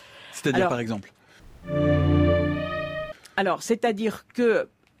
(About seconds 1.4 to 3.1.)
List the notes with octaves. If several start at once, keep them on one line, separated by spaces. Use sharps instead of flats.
F2 D3 D5
D5
D#5